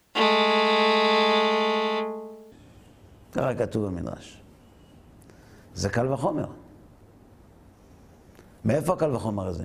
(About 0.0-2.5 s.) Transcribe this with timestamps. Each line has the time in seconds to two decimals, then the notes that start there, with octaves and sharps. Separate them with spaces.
0.15 G#3 A3